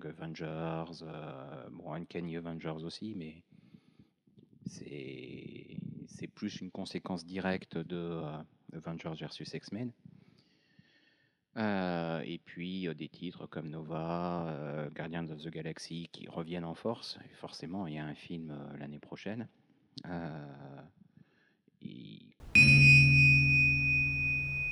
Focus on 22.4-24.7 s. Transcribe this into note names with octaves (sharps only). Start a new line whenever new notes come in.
D#2 C#3 D#7